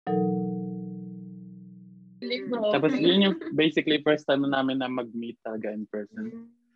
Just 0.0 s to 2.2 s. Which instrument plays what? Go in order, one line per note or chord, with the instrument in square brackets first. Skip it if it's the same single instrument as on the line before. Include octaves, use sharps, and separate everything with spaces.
[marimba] B2 E3 F#3 D#4 A4 A#4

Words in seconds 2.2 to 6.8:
Tapos yun yung basically first time na namin na mag-meet talaga in person.